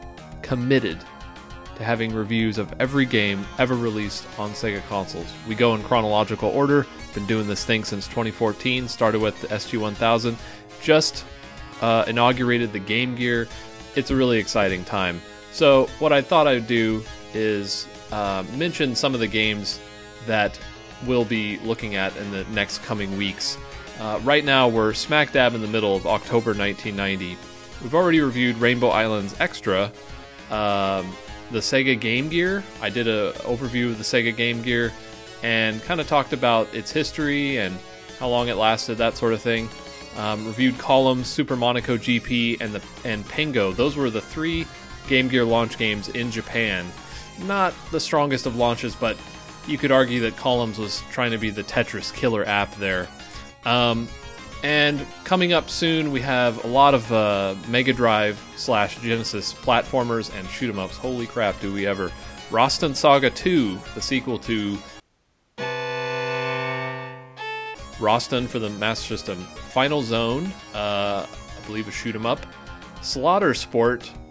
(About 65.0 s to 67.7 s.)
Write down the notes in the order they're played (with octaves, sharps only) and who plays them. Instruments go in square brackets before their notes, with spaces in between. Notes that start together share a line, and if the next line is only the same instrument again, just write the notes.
[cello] C3 [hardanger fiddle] B4 A5
[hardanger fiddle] A4